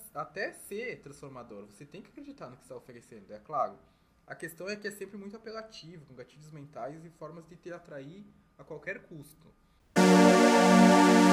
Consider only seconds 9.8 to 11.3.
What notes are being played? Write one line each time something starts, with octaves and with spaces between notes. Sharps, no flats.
F#3 A#3 D4